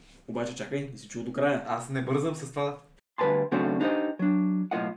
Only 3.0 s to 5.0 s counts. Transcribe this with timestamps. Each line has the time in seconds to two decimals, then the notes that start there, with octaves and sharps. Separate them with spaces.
3.18 D2 G3 B4 G#5 A5 C6
3.52 C#3 F#3 A3 C4 D4 F#4
3.80 D4 D#4 G4 G#4 C5 D#5
4.19 F#3 D4
4.71 B1 A2 F3 F4 D#5 F#5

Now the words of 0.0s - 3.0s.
Обаче чакай, не си чул до края. Аз не бързам с това.